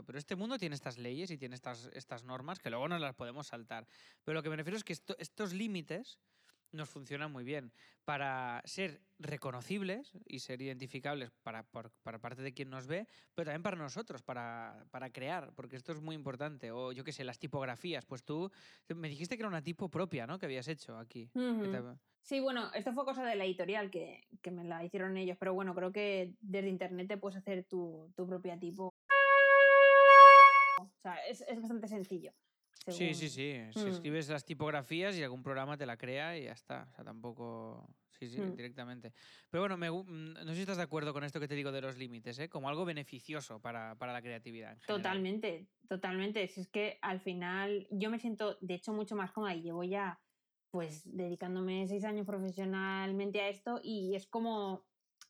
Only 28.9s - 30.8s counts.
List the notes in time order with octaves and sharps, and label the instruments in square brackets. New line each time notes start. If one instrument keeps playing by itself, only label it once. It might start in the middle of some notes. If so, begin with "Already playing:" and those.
[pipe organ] C#5
[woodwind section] C#6